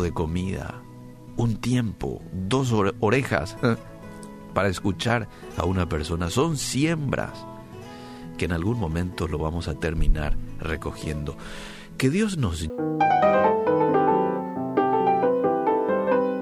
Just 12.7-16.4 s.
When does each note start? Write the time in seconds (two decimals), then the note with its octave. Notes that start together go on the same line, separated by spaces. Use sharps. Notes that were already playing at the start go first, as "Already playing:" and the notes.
Already playing: B3
12.78 D#3
13.00 D#4 G5
13.10 F#5
13.22 G3 D#5
13.33 C5
13.44 A3 A4
13.67 D#3 B4
13.80 A4
13.88 C4
13.94 G4
14.07 F#3 A4
14.33 C4
14.56 C3
14.77 C3 G4
14.93 A4
15.00 F#3
15.07 G5
15.23 C4 B4
15.44 E3 G4
15.67 D#4 A4
15.88 G3 C5
16.07 C5
16.11 C4 B4